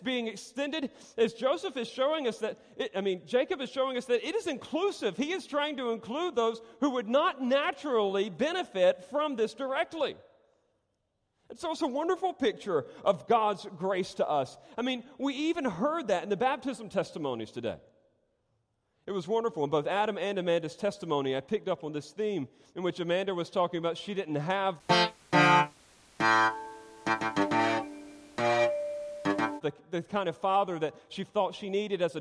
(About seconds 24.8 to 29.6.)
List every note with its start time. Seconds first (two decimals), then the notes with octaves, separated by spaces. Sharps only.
24.89 F3 A3
25.33 D3 F3
26.20 A2
27.07 A2
27.21 A2
27.36 G2
27.51 A2
28.38 A#2
29.25 G2
29.38 A2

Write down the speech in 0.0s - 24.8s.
being extended is Joseph is showing us that, it, I mean, Jacob is showing us that it is inclusive. He is trying to include those who would not naturally benefit from this directly. It's a wonderful picture of God's grace to us. I mean, we even heard that in the baptism testimonies today. It was wonderful. In both Adam and Amanda's testimony, I picked up on this theme in which Amanda was talking about she didn't have